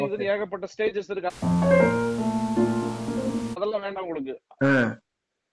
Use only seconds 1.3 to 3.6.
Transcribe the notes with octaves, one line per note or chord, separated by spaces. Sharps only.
F2
C#5
C5
A#2 A#4
A3
A#2 F4
A#3
A3
A#3
C4
A#3
A#2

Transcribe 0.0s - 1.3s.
இது ஏகப்பட்ட ஸ்டேஜஸ் இருக்கு.